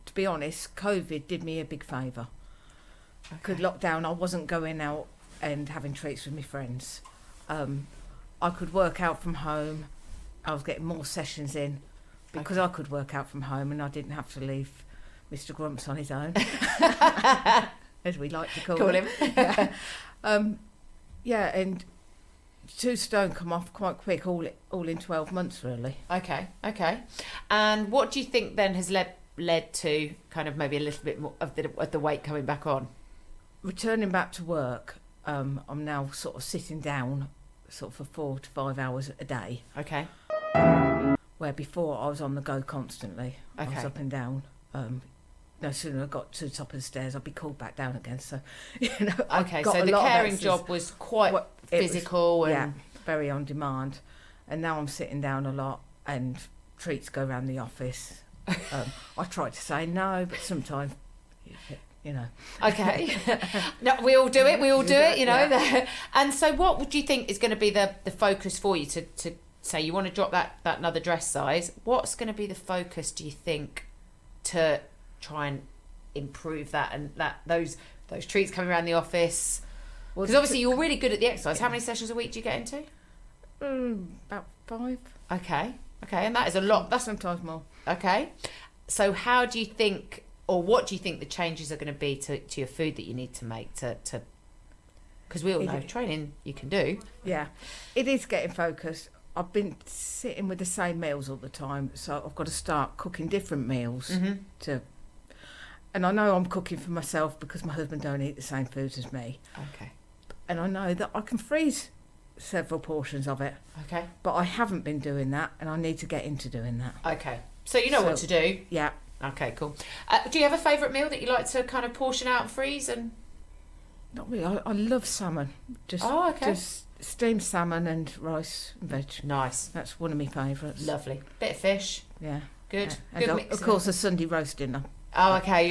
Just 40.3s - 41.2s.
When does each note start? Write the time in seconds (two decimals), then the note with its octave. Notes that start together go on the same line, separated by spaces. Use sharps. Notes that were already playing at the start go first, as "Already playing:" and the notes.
Already playing: D#5
40.55 D#2 C#3 E3 E5
41.00 C#3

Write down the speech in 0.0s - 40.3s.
be honest, COVID did me a big favour. Okay. lockdown, I wasn't going out and having treats with my friends. Um, I could work out from home. I was getting more sessions in because okay. I could work out from home and I didn't have to leave Mr. Grumps on his own, as we like to call, Call him. him. yeah. Um, yeah, and two stone come off quite quick, all all in twelve months, really. Okay, okay. And what do you think then has led led to kind of maybe a little bit more of the of the weight coming back on? Returning back to work, um, I'm now sort of sitting down, sort of for four to five hours a day, Okay,